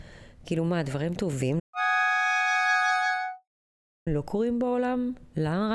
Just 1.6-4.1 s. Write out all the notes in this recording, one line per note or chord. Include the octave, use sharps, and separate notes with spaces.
F#5 G#5 D#6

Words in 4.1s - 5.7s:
לא קורים בעולם? למה